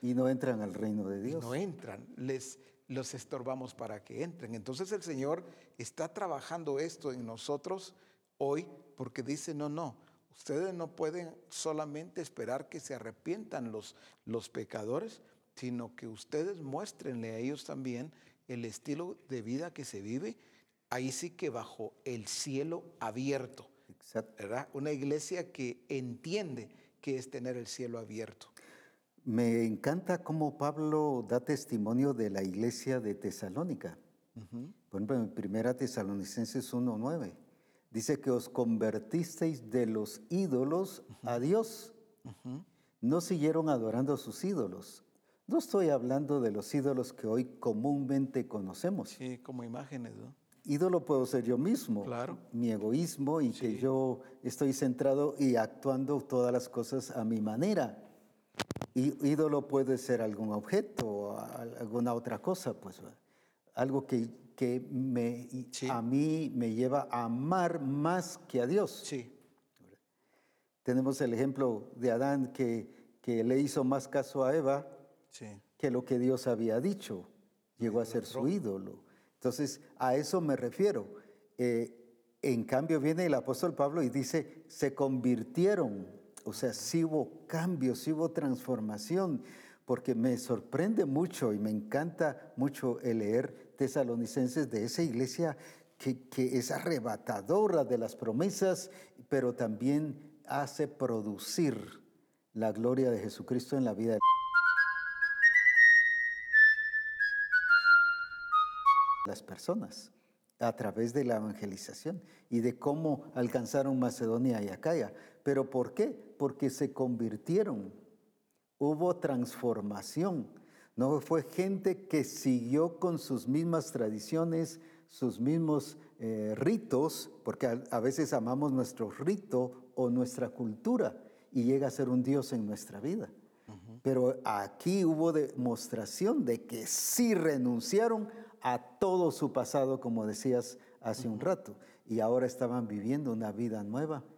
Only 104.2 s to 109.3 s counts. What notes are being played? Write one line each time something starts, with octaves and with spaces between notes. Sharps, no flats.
C6
F6
F#6
G#6
G#6
A#6
B6
B6
A#6
A6
G#6
F#6
F6
D#6
C#6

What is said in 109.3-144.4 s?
las personas a través de la evangelización y de cómo alcanzaron Macedonia y Acaya. ¿Pero por qué? Porque se convirtieron, hubo transformación. No fue gente que siguió con sus mismas tradiciones, sus mismos eh, ritos, porque a, veces amamos nuestro rito o nuestra cultura y llega a ser un Dios en nuestra vida. Pero aquí hubo demostración de que sí renunciaron a todo su pasado, como decías hace un rato, y ahora estaban viviendo una vida nueva